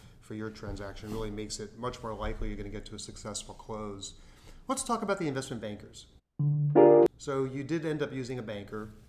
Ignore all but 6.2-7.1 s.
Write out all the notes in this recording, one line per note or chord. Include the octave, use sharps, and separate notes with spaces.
D3
D4 F4 G4 G#4 A#4 D5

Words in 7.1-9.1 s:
So you did end up using a banker.